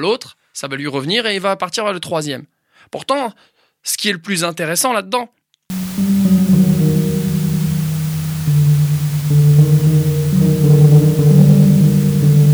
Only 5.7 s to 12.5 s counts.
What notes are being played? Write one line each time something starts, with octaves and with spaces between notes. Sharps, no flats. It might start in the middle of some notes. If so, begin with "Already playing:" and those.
Already playing: F#3
G3
F#3
F#3
D#3
D#3
D3
D3
D#3
D#3
F#3
D#3
D3
D#3
D3
D#3
D3
F#3
G3
D#3
D3